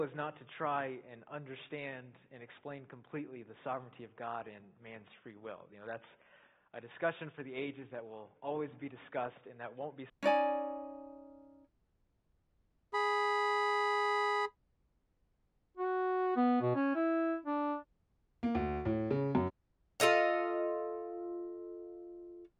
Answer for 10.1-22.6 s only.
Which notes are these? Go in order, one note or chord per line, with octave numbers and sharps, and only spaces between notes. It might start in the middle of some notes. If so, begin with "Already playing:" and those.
C#4 D#4 D5 G#5
G#4 B5
F#4
B3
B2
C#4
E4
D4
A#3
D2
A2
C#3
F#2
F4 A4 D#5 F5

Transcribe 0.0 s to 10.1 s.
is not to try and understand and explain completely the sovereignty of God and man's free will. You know, that's a discussion for the ages that will always be discussed and that won't be